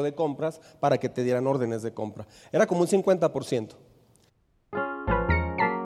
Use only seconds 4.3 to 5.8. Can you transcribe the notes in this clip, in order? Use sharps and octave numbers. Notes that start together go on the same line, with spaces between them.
C#4 F4 G#4
A1 F3 C#4 B4
E2 G#3 A#4 A#6 C#7
F#3 A#3 A5 B6 C7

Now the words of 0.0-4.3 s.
de compras para que te dieran órdenes de compra. Era como un 50%.